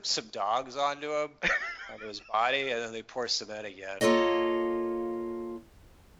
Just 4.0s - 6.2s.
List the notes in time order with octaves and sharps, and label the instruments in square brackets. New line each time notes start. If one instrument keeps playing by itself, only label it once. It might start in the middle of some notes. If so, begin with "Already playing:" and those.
[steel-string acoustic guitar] A#3 F4 A4 C#5 D#5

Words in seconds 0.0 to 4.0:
some dogs onto him, onto his body, and then they pour cement again